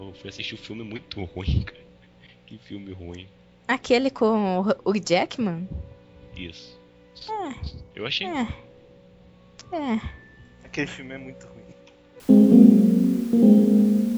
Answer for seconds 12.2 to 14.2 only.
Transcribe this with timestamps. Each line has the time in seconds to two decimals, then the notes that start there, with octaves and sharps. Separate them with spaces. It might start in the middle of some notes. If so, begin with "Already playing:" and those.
12.29 G#3 C4
12.43 G#3
12.52 F#3 A#3
13.33 A#3
13.43 G#3 C4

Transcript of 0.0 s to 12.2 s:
Eu fui assistir o filme muito ruim, cara. Que filme ruim. Aquele com o Hugh Jackman? Isso. Eu achei. É. É. Aquele filme é muito ruim.